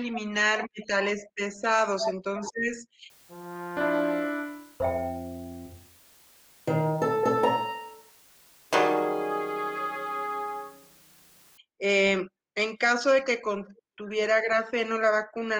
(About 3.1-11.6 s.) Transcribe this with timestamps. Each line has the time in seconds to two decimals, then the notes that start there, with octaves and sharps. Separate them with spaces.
3.31 F3
3.77 D4 E4
4.80 F2 C5 E5 G5
6.67 D#3
7.02 A4
7.25 A4
7.43 A#5
8.73 D#3 F#3 G3 C#4 G#4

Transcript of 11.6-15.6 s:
eh, en caso de que tuviera grafeno la vacuna,